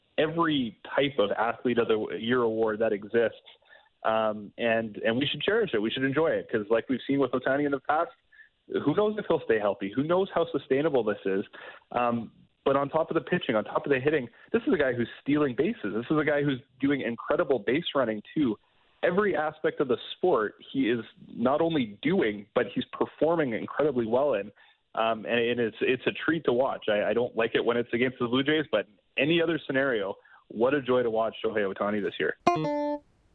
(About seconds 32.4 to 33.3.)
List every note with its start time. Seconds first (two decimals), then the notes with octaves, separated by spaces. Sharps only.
32.47 F4
32.56 D#3
32.64 D4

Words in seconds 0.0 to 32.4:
every type of athlete of the year award that exists, um, and and we should cherish it. We should enjoy it because, like we've seen with Ohtani in the past, who knows if he'll stay healthy? Who knows how sustainable this is? Um, but on top of the pitching, on top of the hitting, this is a guy who's stealing bases. This is a guy who's doing incredible base running too. Every aspect of the sport, he is not only doing, but he's performing incredibly well in. Um, and, and it's it's a treat to watch. I, I don't like it when it's against the Blue Jays, but any other scenario, what a joy to watch Shohei Ohtani this year.